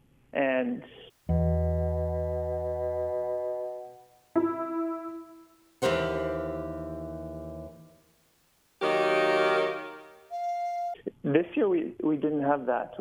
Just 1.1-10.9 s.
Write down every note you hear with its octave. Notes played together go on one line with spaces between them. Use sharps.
E2 B2
E4
D#2 E3 G4 A#4 C5 F#5
D#3 F#3 A#3 G4 D#5
F5